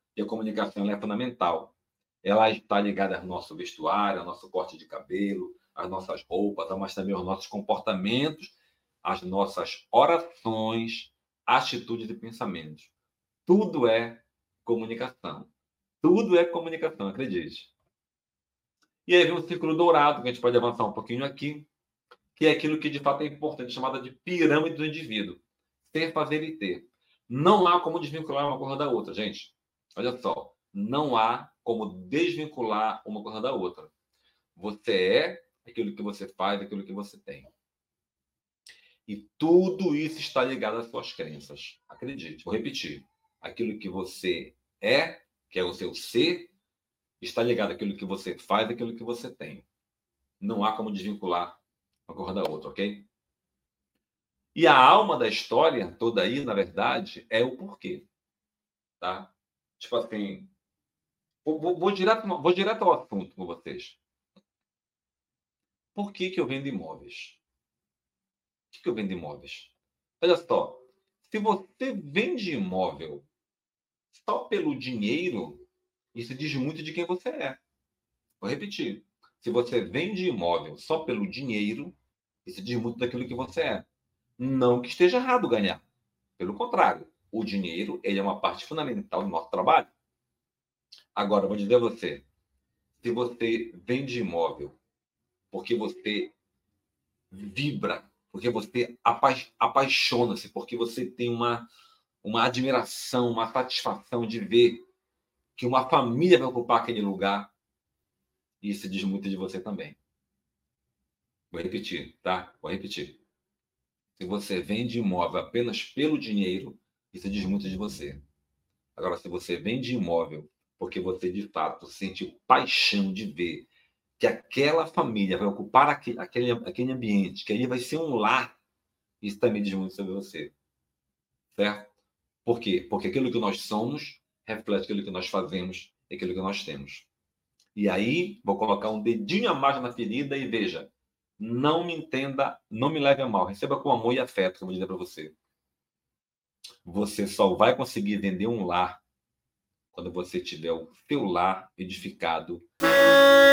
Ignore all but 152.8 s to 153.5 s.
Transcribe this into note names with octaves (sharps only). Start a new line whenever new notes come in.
E3 C#4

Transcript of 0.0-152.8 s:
E a comunicação é fundamental. Ela está ligada ao nosso vestuário, ao nosso corte de cabelo, às nossas roupas, mas também aos nossos comportamentos, às nossas orações, atitudes e pensamentos. Tudo é comunicação. Tudo é comunicação, acredite. E aí vem um ciclo dourado, que a gente pode avançar um pouquinho aqui, que é aquilo que de fato é importante, chamada de pirâmide do indivíduo. Ter, fazer e ter. Não há como desvincular uma coisa da outra, gente. Olha só, não há como desvincular uma coisa da outra. Você é aquilo que você faz, aquilo que você tem. E tudo isso está ligado às suas crenças. Acredite, vou repetir. Aquilo que você é, que é o seu ser, está ligado àquilo que você faz, àquilo que você tem. Não há como desvincular uma coisa da outra, ok? E a alma da história toda aí, na verdade, é o porquê. Tá? Tipo assim, vou, vou, vou, direto, vou direto ao assunto com vocês. Por que, que eu vendo imóveis? Por que, que eu vendo imóveis? Olha só, se você vende imóvel só pelo dinheiro, isso diz muito de quem você é. Vou repetir. Se você vende imóvel só pelo dinheiro, isso diz muito daquilo que você é. Não que esteja errado ganhar. Pelo contrário, o dinheiro ele é uma parte fundamental do nosso trabalho. Agora, vou dizer a você, se você vende imóvel porque você vibra, porque você apa apaixona-se, porque você tem uma, uma admiração, uma satisfação de ver que uma família vai ocupar aquele lugar, isso diz muito de você também. Vou repetir, tá? Vou repetir. Se você vende imóvel apenas pelo dinheiro, isso diz muito de você. Agora, se você vende imóvel porque você de fato sente paixão de ver que aquela família vai ocupar aquele, aquele, aquele ambiente, que ali vai ser um lar, isso também diz muito sobre você. Certo? Por quê? Porque aquilo que nós somos reflete aquilo que nós fazemos e aquilo que nós temos. E aí, vou colocar um dedinho a mais na ferida e veja, não me entenda, não me leve a mal, receba com amor e afeto, que eu vou dizer para você. Você só vai conseguir vender um lar quando você tiver o seu lar edificado